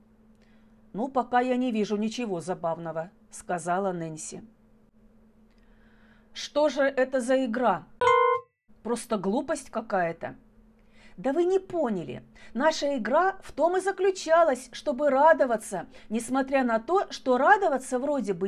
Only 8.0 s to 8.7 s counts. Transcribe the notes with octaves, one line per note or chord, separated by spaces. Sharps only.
A#4 B4 C6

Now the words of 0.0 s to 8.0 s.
«Ну, пока я не вижу ничего забавного»,– сказала Нэнси. «Что же это за игра?